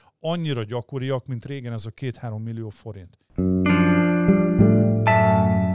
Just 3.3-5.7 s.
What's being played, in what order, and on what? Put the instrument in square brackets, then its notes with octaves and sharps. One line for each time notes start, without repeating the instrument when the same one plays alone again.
[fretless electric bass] F#2
[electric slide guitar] F3 D4
[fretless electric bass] G3
A2 G3 A3
[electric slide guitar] F#2 E5 A5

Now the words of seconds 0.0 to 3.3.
annyira gyakoriak, mint régen ez a 2-3 millió forint.